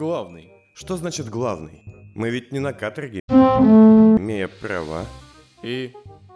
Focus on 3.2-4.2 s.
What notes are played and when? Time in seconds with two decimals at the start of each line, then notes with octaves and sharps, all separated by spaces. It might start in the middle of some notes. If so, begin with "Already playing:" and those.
3.30 C4
3.63 A3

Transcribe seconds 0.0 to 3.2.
главный. Что значит главный? Мы ведь не на каторге,